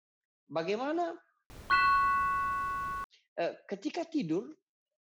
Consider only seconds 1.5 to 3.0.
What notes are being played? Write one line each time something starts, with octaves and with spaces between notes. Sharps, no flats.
C#6 F#6 B6 E7